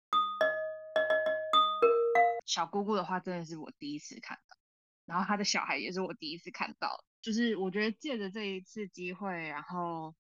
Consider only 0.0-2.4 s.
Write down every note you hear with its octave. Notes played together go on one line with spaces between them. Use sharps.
D#6
D#5
D#5
D#5
D#5
D#6
A#4
F5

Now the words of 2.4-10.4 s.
小姑姑的话真的是我第一次看到，然后她的小孩也是我第一次看到，就是我觉得借着这一次机会，然后